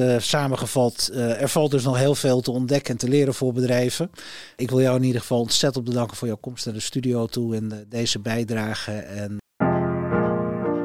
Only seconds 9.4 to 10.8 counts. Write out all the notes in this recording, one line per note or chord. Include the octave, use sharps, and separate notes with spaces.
F2 C3 F3 G#3
A#2 F3 G#3
F3 A#3 D4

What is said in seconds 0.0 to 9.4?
uh, samengevat, uh, er valt dus nog heel veel te ontdekken en te leren voor bedrijven. Ik wil jou in ieder geval ontzettend bedanken voor jouw komst naar de studio toe en deze bijdrage. En